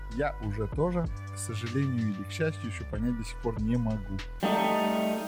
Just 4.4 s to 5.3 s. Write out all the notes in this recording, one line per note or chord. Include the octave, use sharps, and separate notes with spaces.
G3 A3 D#4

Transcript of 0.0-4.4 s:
Я уже тоже, к сожалению или к счастью, еще понять до сих пор не могу.